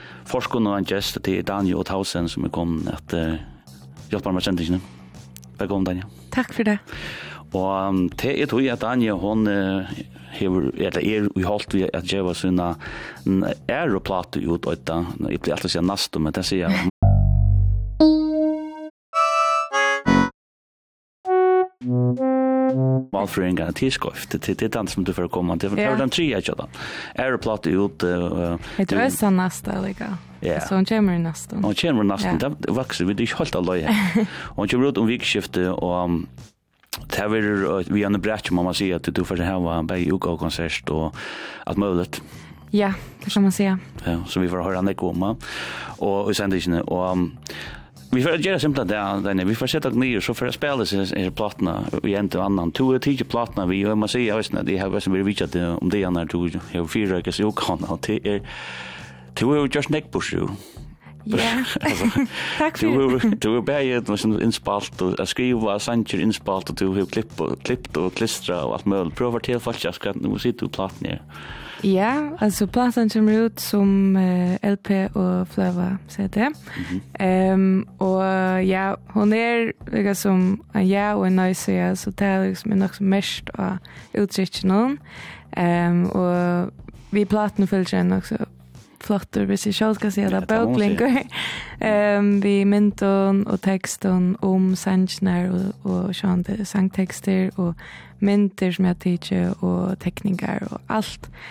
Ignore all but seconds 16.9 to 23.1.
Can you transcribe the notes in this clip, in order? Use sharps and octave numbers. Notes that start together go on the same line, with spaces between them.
G1
D#4
D5 E5 E6
C#4 G#4 C#5
F#1 F#3 B4
F#4
B2
C4
C3